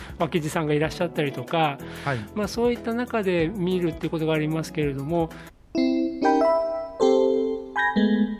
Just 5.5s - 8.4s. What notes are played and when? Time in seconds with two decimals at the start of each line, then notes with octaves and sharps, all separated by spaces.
5.75 C4 E4
6.22 C#4 D#4 G4 A#4 G5 B5
6.41 E5 B5
7.00 C4 G4 A4 C5
7.76 G#5 B5 G6 G#6 A#6
7.96 G#3 A3 B3